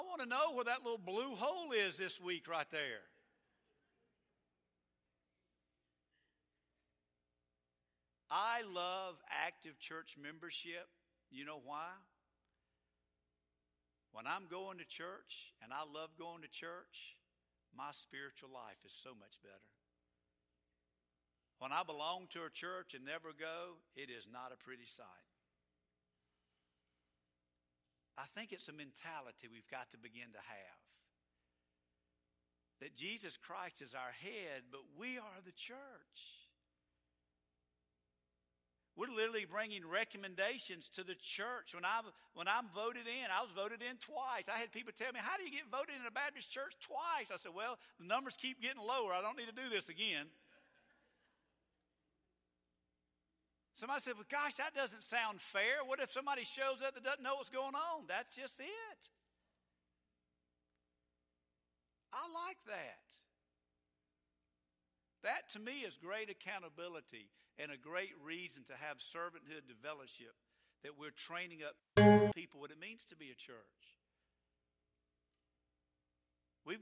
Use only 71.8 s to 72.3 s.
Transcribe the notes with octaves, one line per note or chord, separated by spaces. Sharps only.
G#3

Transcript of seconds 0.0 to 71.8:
want to know where that little blue hole is this week, right there. I love active church membership. You know why? When I'm going to church, and I love going to church, my spiritual life is so much better. When I belong to a church and never go, it is not a pretty sight. I think it's a mentality we've got to begin to have. That Jesus Christ is our head, but we are the church. We're literally bringing recommendations to the church. When, I, when I'm voted in, I was voted in twice. I had people tell me, How do you get voted in a Baptist church twice? I said, Well, the numbers keep getting lower. I don't need to do this again. Somebody said, Well, gosh, that doesn't sound fair. What if somebody shows up that doesn't know what's going on? That's just it. I like that. That to me is great accountability and a great reason to have servanthood to fellowship, that we're training up